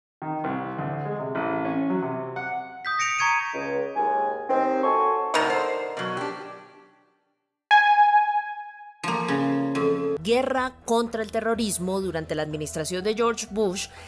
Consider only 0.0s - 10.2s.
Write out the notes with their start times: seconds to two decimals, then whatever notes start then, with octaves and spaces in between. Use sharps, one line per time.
0.22 D#3
0.44 C2
0.78 D2
1.05 G#3
1.19 C3
1.35 A1
1.65 C#4
1.90 F#3
2.02 C3
2.36 F#5
2.85 D#6 G6 B6
2.99 A#6 C#7 D7 F7
3.19 A#5 C#6 G#6 C#7 D#7
3.54 C#2
3.96 D#2 G#2 G#5
4.50 D#2 D#3 C4
4.84 F#4 A4 C#5 G#5 C6 C#6
5.34 B2 D3 D#3 G#3 A3
5.50 C5
5.97 B2 F#3
6.17 D4 G4
7.71 G#5
9.03 F3 A#3
9.28 C#3
9.75 F2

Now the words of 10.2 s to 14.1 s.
guerra contra el terrorismo durante la administración de George Bush,